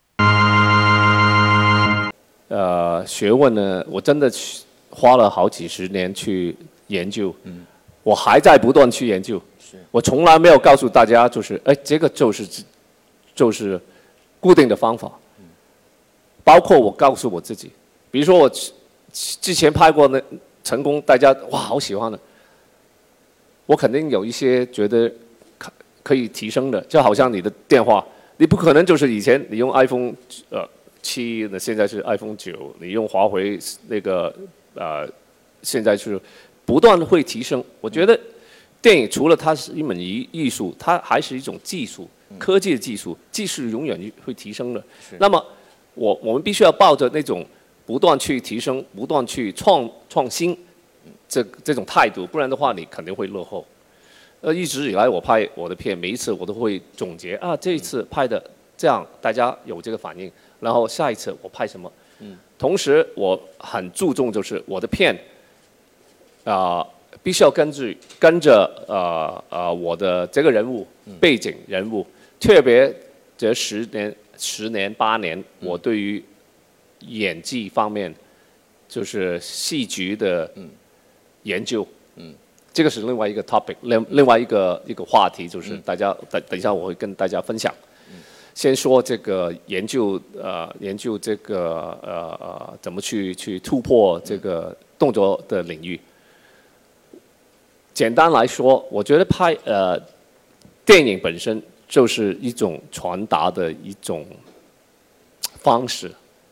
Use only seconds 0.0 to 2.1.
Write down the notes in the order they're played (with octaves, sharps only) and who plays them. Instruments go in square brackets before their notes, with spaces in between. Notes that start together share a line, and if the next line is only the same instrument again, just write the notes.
[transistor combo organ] G#2 C6 F6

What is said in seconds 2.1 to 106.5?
呃学问呢，我真的去花了好几十年去研究，我还在不断去研究，我从来没有告诉大家就是，哎，这个就是就是固定的方法，包括我告诉我自己。比如说我之之前拍过那成功，大家哇好喜欢的，我肯定有一些觉得可可以提升的，就好像你的电话，你不可能就是以前你用 iPhone 呃 七，那现在是 iPhone 九，你用华为 那个呃现在是不断的会提升。我觉得电影除了它是一门艺艺术，它还是一种技术，科技的技术，技术永远会提升的。那么我我们必须要抱着那种。不断去提升，不断去创创新，这这种态度，不然的话你肯定会落后。呃，一直以来我拍我的片，每一次我都会总结啊，这一次拍的这样，大家有这个反应，然后下一次我拍什么。嗯。同时我很注重就是我的片，啊，必须要根据跟着呃呃我的这个人物背景人物，特别这十年十年八年，我对于。演技方面，就是戏剧的研究，嗯，这个是另外一个 topic，另另外一个一个话题，就是大家等等一下我会跟大家分享。先说这个研究，呃，研究这个呃呃怎么去去突破这个动作的领域。简单来说，我觉得拍呃电影本身就是一种传达的一种方式。